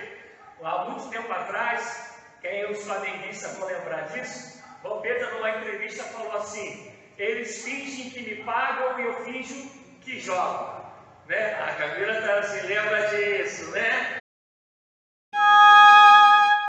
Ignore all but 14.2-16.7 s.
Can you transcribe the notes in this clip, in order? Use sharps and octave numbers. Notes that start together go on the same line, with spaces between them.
G#5 D#6